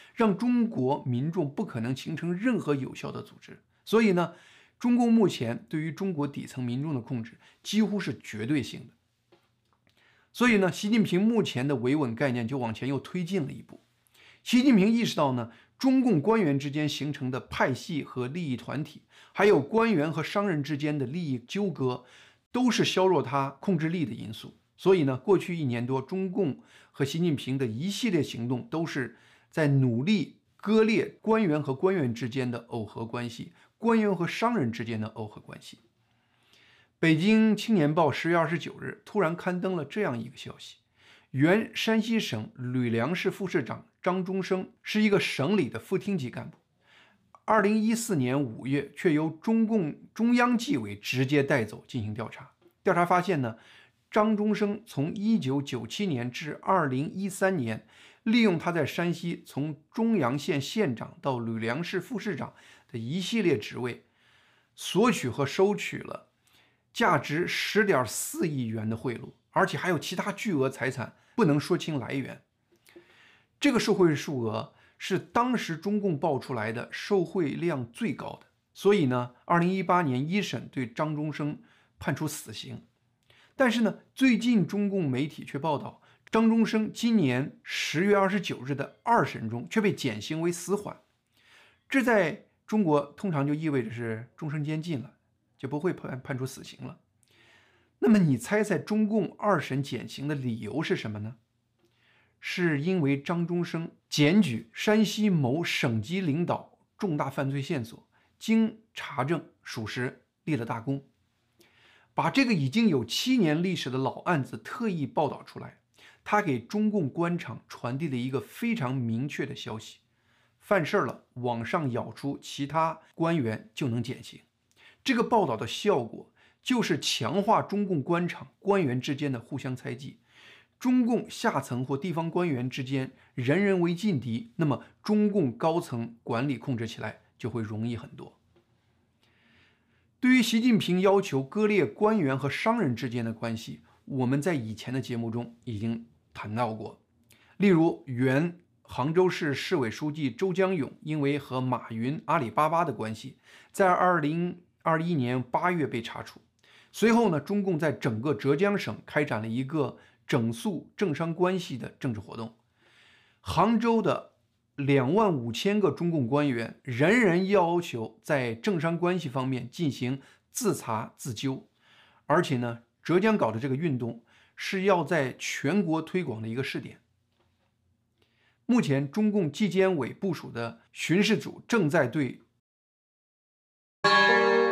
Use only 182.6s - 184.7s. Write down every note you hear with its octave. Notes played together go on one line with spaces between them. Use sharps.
G3 G#5 C#6 G#6
A#3